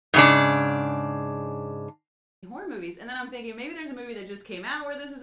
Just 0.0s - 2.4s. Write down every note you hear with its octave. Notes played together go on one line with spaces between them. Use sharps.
G#2 C#3 D4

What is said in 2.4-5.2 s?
horror movies. And then I'm thinking maybe there's a movie that just came out where this is